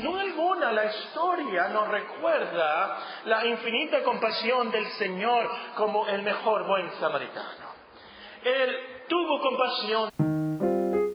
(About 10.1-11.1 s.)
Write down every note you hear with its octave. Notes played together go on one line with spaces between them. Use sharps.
D#3
G3 C4 F4
G#4